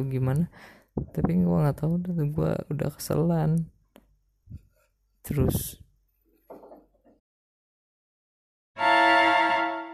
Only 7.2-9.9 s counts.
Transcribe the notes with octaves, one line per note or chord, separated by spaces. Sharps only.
E4 C#5 F5 A5 A#5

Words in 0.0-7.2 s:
gimana tapi gue nggak tahu udah gue udah keselan. Terus